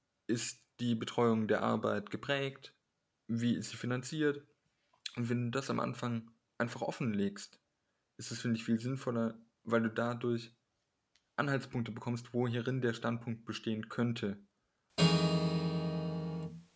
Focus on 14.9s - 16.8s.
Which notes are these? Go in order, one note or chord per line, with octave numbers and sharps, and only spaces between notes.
F2 D#3 E3 G#3 D#4